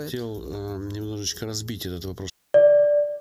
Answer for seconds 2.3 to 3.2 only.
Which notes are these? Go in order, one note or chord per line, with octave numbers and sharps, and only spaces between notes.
D5